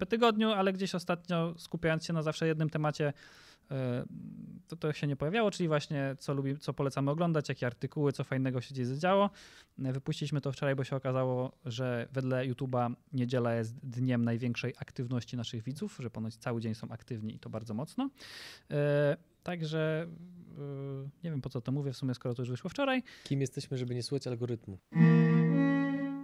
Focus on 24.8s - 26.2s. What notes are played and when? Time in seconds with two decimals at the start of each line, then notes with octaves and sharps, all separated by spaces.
24.94 E3 A#3
25.49 C#4